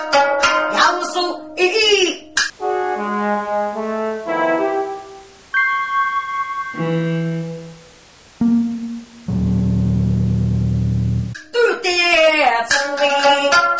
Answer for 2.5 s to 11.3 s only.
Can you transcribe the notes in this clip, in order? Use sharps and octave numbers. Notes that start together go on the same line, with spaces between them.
D4 F#4 G#4
G#3
G#3
A3
D#3 F3 B3 E4
G4
C#6 G6 C7
E3
A#3
D#2 A#2 F#3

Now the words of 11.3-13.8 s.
都得成。